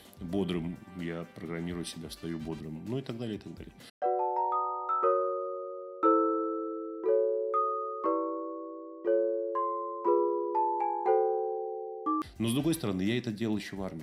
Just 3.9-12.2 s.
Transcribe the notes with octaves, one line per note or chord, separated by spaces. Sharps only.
F#4 B4 D5 F#5
A5
A#5
D#6
E6
F#4 A#4 C#5 D#6
E4 A4 C5 E6
F#4 A4 C#5
D#6
E4 G4 B4 D5 C#6
F4 A4 C#5
C6
F4 G#4 B4 B5
A5
G#5
F#4 A4 C5 G5
D#4 D6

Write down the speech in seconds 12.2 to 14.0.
Но с другой стороны, я это делал еще в армии.